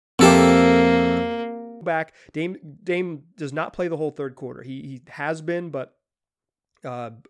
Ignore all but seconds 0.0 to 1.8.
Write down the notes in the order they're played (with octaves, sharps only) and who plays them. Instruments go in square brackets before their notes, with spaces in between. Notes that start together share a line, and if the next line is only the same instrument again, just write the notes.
[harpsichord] F2 A4 E5 [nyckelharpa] A#3 [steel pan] C4 G4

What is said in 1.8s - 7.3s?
back. Dame Dame does not play the whole third quarter. He he has been, but. Uh,